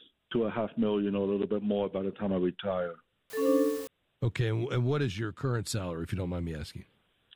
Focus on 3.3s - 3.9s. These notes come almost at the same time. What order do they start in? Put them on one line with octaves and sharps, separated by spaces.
A4 C#4 C5 D4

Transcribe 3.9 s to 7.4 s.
Okay, and what is your current salary, if you don't mind me asking?